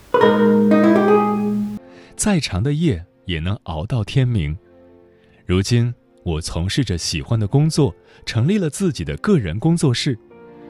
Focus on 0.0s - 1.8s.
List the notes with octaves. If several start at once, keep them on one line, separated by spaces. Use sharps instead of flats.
B4
A#2 G#3 D#4 A#4
D#4
E4
G4
G#4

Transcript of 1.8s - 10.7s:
再长的夜也能熬到天明。如今，我从事着喜欢的工作，成立了自己的个人工作室。